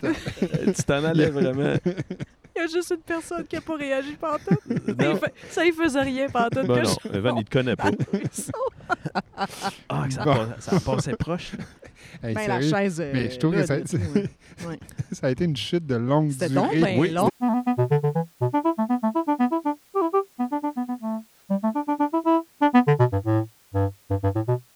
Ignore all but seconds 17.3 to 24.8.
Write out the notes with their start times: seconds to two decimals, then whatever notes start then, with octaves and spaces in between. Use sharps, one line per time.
17.42 B3
17.49 A3
17.54 B3
17.67 B3
17.78 B2
17.91 D3
18.03 D3
18.15 E3
18.41 B2
18.54 D4
18.65 E4
18.78 A3
18.90 B3
19.03 A3
19.15 E4
19.28 D4
19.40 B3
19.52 E4
19.65 D4
19.95 G4
20.01 E4
20.14 G4
20.39 B3
20.52 D4
20.63 D4
20.77 B3
20.89 B3
21.01 A3
21.50 G3
21.64 A3
21.75 D4
21.88 D4
22.00 D4
22.13 E4
22.26 E4
22.62 D4
22.74 B3
22.88 D3
22.99 B2
23.12 G2
23.24 A2
23.74 G2
24.10 G2
24.23 G2
24.35 A2
24.48 B2